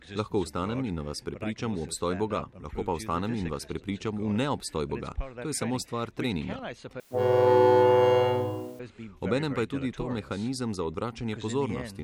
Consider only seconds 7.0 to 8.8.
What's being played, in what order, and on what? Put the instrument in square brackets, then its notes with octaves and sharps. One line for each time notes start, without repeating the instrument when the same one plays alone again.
[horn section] G#2 B2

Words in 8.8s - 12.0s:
Obenem pa je tudi to mehanizem za odvračanje pozornosti.